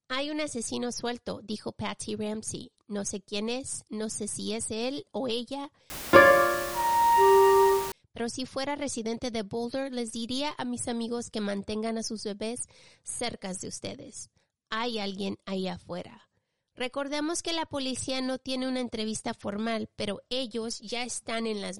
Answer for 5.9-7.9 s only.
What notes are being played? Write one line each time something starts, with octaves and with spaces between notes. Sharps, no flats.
F4 C#5 D5
A#5
G4